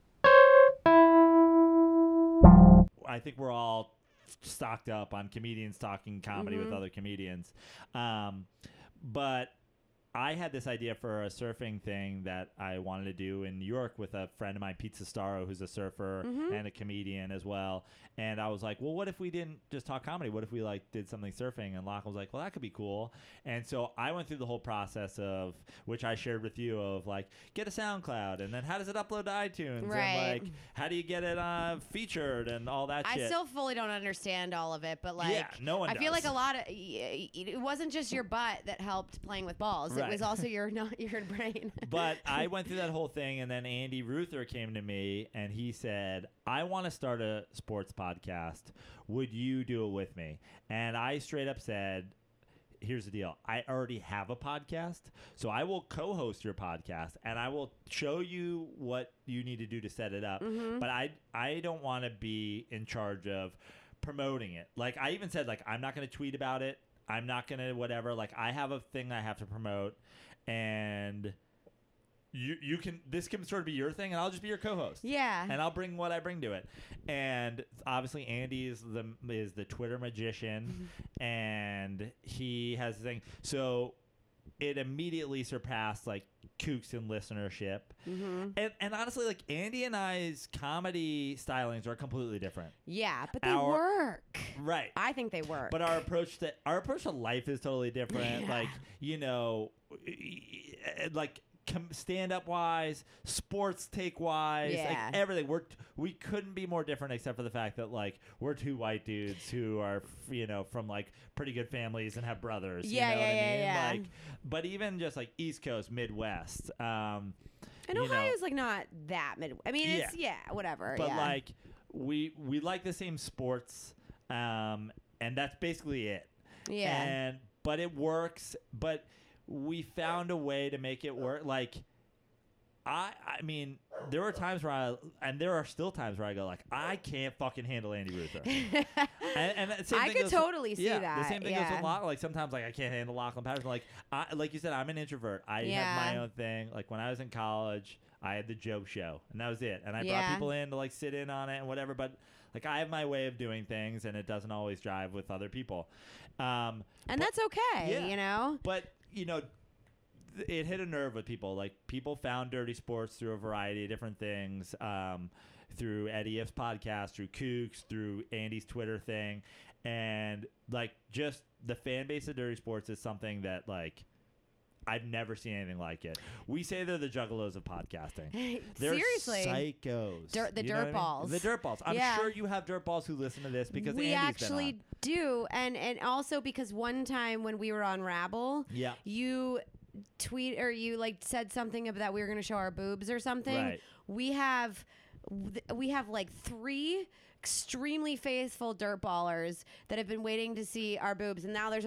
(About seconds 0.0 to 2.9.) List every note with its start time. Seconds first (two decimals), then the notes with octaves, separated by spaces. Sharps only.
0.24 C5 C#5
0.86 E4
2.43 D1 F3 G3